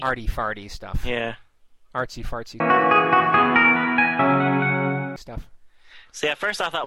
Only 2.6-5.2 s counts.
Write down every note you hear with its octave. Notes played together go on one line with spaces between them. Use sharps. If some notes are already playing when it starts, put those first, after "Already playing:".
Already playing: E3 A#3 C#4
F#4
G#4
F#4
E3 B3 G#4
A#4
B4
G#5
C#3 F#3 C#4 E5
F#5
F#5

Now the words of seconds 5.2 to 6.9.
stuff. See, at first I thought,